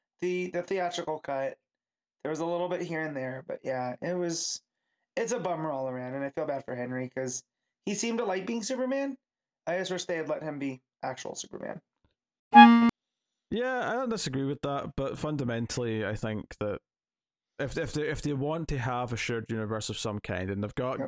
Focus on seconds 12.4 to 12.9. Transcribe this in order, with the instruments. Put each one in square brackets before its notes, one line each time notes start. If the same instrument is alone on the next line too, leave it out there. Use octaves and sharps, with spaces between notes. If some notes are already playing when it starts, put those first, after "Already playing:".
[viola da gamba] A#3 [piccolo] G#5